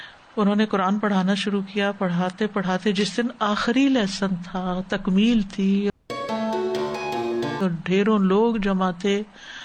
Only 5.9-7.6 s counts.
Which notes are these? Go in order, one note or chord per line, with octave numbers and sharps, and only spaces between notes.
C#5
A3
F#4
D2
G#5
A#2
D3